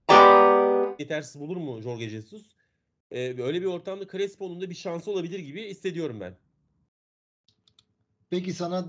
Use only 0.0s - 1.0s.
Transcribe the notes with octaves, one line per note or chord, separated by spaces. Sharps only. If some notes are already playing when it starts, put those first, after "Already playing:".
G#3 B3 G4 D5 G5 A#5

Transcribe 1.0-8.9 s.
yetersiz bulur mu Jorge Jesus? E, öyle bir ortamda Crespo'nun da bir şansı olabilir gibi hissediyorum ben. Peki sana